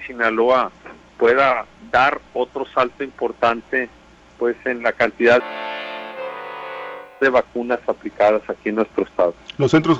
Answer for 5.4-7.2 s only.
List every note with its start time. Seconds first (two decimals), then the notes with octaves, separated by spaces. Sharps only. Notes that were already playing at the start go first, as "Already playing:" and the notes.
Already playing: A2 F3 A3 D4
6.14 G2 D3 F#3 B3 C5
6.59 C5